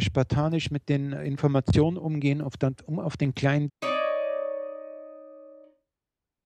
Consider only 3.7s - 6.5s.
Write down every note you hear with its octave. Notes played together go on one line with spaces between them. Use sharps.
D#4 C#5 D5